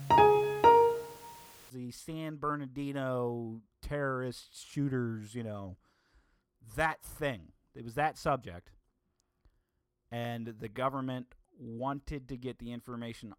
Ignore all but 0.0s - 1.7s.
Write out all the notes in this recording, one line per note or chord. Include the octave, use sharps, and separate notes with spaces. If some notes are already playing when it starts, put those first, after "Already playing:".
Already playing: C#3
A#5
G#4 G#5
A#4 A#5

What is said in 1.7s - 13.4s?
the San Bernardino terrorist shooters, you know, that thing. It was that subject. And the government wanted to get the information